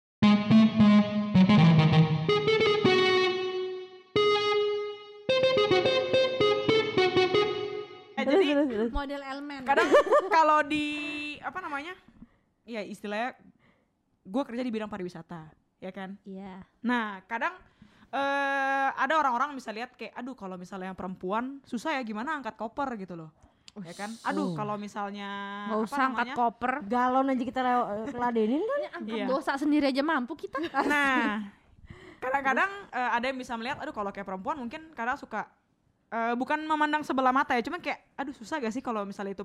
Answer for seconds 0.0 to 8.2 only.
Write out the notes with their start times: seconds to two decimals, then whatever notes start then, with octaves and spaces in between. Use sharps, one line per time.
0.23 G#3
0.52 A3
0.80 G#3
1.35 F#3
1.49 G#3
1.58 D#3
1.64 E3
1.78 D#3
1.92 D#3
2.29 G#4
2.48 A4
2.61 A4
2.67 G#4
2.86 F#4
4.16 G#4
5.30 C5
5.43 C5
5.58 G#4
5.71 F#4
5.86 C5
6.14 C5
6.41 G#4
6.70 A4
6.98 F#4
7.17 F#4
7.35 G#4